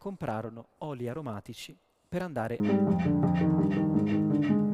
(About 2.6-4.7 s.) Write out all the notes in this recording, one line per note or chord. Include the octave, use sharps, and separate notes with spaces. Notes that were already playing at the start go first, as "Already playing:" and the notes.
Already playing: G#2
G3
F2
D3
F2
D#3
G2
D#3
G#2
D#3
D3
G#3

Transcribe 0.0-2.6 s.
comprarono oli aromatici per andare